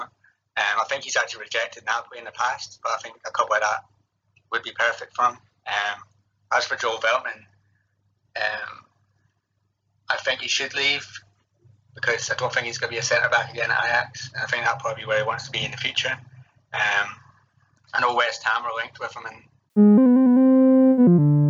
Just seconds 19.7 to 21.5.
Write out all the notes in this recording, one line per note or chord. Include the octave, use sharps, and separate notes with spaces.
G#3
C4
B3
C4
B3
C4
B3
F3
D3